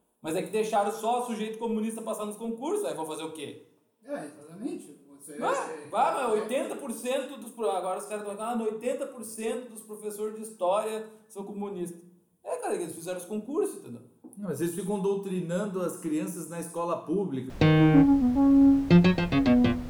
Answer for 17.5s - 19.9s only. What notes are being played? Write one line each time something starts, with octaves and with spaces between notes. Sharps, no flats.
D#3
D#4
C#4
C#4
B3
C#4
F3
F#3
F3
C#3
B2 B3
A#2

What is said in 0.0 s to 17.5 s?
mas é que deixaram só o sujeito comunista passar nos concursos, aí vou fazer o quê? É, exatamente. Você, Vai, vai, mas 80% dos. Agora os caras estão falando, ah, 80% dos professores de história são comunistas. É, cara, eles fizeram os concursos, entendeu? Não, mas eles ficam doutrinando as crianças na escola pública.